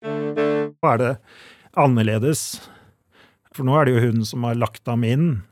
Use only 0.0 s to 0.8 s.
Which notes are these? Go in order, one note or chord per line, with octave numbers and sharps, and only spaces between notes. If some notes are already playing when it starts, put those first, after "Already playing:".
D3 A3
D3 A3